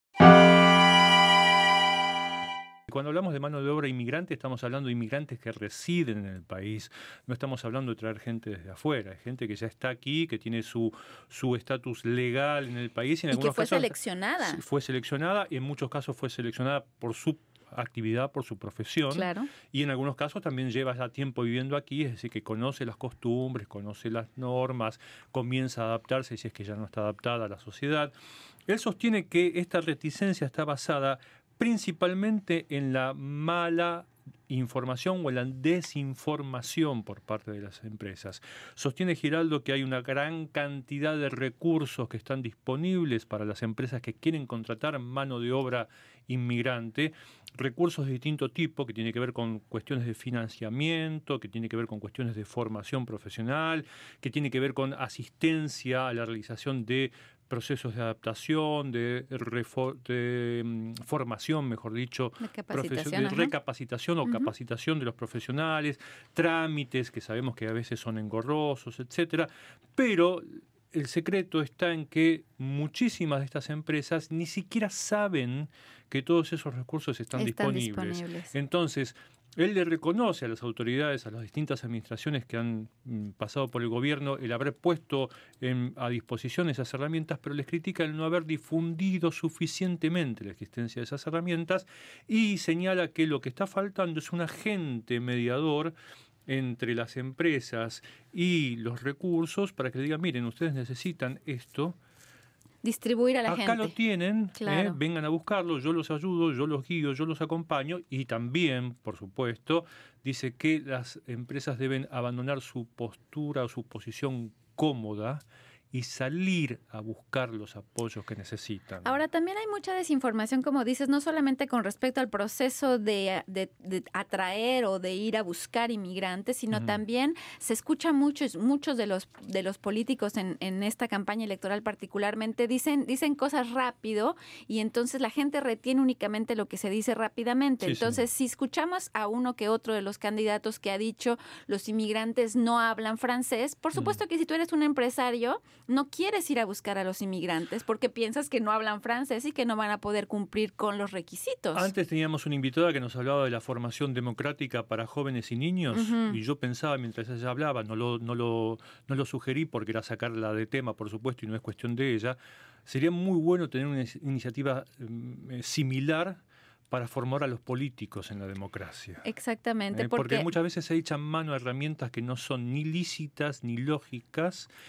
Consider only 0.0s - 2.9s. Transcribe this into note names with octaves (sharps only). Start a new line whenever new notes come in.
F2 G4 F#5 G5 B5